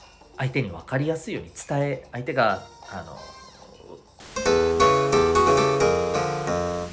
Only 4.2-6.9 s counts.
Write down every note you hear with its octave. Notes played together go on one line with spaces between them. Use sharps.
C5
E2 A4 B4
C#3 E3 B4 C#5
E2 G4 A4
F#4 G#4
C#3 E3
G4 A4
F2 G#4 A#4
D3 F3
F2